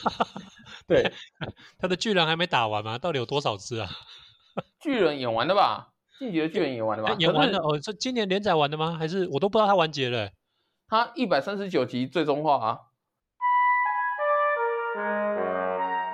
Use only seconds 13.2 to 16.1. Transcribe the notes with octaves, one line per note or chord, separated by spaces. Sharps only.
B5
G#5
D5
A#4
G#3
F#2
A#5